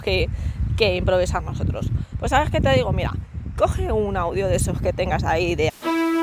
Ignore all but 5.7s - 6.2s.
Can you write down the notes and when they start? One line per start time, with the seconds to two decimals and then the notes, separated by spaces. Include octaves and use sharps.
5.83 E4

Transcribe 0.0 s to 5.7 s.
que, que improvisar nosotros. Pues sabes qué te digo, mira, coge un audio de esos que tengas ahí de